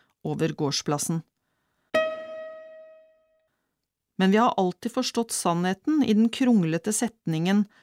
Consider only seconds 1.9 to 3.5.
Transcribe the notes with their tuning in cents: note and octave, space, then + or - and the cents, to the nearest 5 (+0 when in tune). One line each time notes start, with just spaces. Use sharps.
D#5 +35